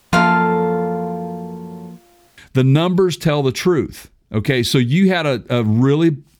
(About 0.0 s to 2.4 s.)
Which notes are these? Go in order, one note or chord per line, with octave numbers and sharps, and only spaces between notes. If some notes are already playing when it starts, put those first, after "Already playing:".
F#2 F3 A#3 F4 A4 F5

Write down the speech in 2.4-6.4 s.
The numbers tell the truth. Okay, so you had a, a really,